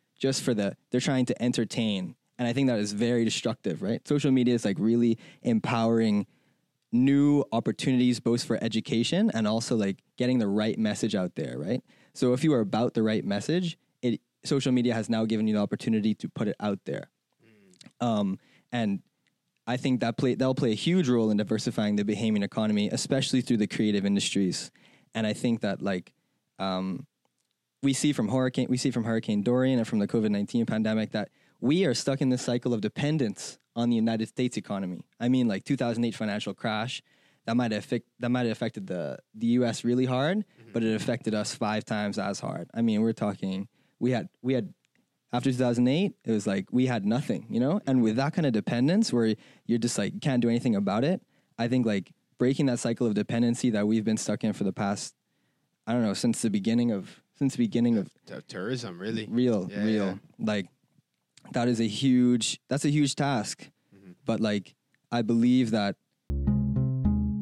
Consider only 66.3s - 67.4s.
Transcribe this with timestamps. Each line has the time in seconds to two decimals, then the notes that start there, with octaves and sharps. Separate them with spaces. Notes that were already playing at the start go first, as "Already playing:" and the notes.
Already playing: C#2
66.47 C3 G#3
66.76 C3
67.04 D#2 G#3